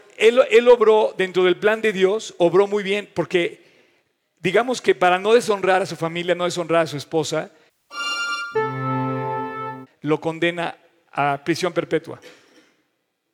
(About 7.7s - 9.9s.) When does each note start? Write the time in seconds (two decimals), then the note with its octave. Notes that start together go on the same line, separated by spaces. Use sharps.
7.94 D6 F6
8.55 C3 A4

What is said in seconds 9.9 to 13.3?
lo condena a prisión perpetua.